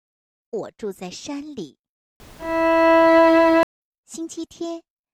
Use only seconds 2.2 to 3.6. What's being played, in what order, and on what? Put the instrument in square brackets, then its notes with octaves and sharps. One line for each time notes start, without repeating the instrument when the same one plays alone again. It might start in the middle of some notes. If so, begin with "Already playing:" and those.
[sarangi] E4